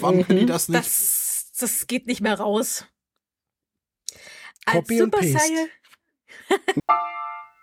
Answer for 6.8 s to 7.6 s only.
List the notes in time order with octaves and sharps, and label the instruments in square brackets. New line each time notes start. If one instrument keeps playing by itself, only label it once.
[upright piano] F5 A5 D6 E6 C7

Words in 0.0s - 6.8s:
Warum können die das nicht? Das, das geht nicht mehr raus. Als Copy and Super paste. Saiyan